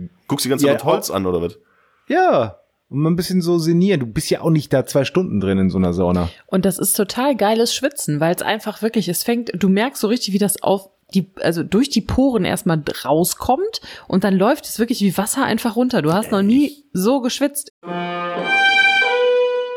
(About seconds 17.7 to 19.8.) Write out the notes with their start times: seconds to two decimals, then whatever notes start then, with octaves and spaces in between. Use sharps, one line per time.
17.88 F3
18.44 G5
19.07 B4